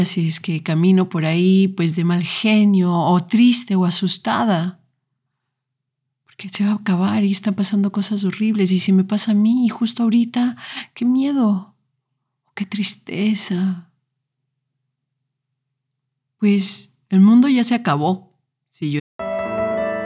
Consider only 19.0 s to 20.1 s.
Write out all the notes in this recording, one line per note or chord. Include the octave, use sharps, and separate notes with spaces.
G3 E5
E5
A2
E5
G3
D5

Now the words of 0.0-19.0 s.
si es que camino por ahí pues de mal genio o triste o asustada. Porque se va a acabar y están pasando cosas horribles y si me pasa a mí justo ahorita, qué miedo, qué tristeza. Pues el mundo ya se acabó si yo